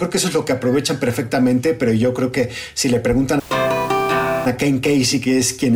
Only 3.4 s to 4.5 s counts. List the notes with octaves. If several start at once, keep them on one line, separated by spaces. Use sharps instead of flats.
E2 C3 G3 C5
B4
G4
E2 C3 E3 G3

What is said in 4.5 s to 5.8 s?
a Ken Casey, que es quien